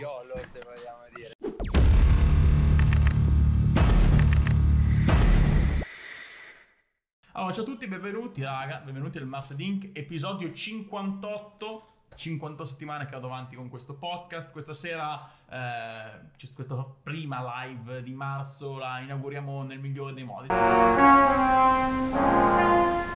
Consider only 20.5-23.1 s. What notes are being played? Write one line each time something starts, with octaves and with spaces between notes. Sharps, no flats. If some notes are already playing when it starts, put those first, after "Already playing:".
Already playing: A#2 F#3 A#3
F#4
C#4
C4
A#2 F3 G#3 C4 C#4
F4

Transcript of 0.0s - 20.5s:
Iolo, se vogliamo dire. Allora, ciao a tutti, benvenuti raga, benvenuti al Martedink, episodio 58, 50 settimane che vado avanti con questo podcast. Questa sera eh, c'è questa prima live di marzo, la inauguriamo nel migliore dei modi,